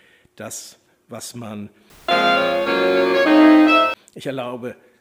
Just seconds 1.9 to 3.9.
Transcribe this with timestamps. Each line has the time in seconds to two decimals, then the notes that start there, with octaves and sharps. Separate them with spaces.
2.07 A#2 F3 G#3 C4 F5
2.37 C#5
2.65 B2 F#3 A#3 C#4 F4 C#5
2.94 C#5
3.05 D5
3.14 C#5
3.24 F3 A3 C4 D#4
3.38 E5
3.53 F5
3.67 E5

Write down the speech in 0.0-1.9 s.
das, was man,